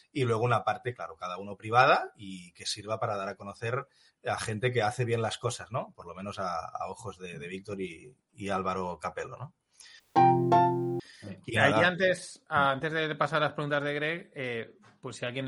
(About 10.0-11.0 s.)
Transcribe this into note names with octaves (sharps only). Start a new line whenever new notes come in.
C3 F3 G5 A#5
F5 A5